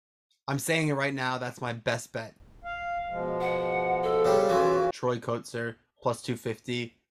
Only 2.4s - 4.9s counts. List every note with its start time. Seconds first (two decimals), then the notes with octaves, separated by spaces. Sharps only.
2.64 F5
3.09 B2 F3 G#3
3.41 F#5
4.03 A4
4.25 C#3 G3
4.49 E3 C#4 F4 F#4